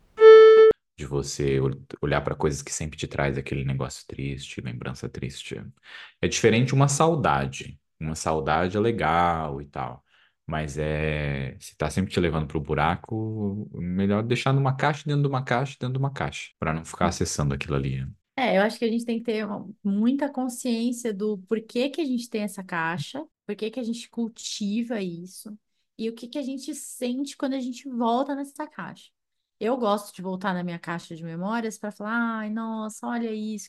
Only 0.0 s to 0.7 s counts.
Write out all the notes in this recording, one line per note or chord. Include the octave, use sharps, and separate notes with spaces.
A4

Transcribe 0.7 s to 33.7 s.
De você ol- olhar para coisas que sempre te traz aquele negócio triste, lembrança triste. É diferente uma saudade. Uma saudade é legal e tal. Mas é, se tá sempre te levando pro buraco, melhor deixar numa caixa, dentro de uma caixa, dentro de uma caixa, para não ficar acessando aquilo ali. é, eu acho que a gente tem que ter muita consciência do porquê que a gente tem essa caixa, porquê que a gente cultiva isso e o que que a gente sente quando a gente volta nessa caixa. Eu gosto de voltar na minha caixa de memórias para falar, ai, nossa, olha isso,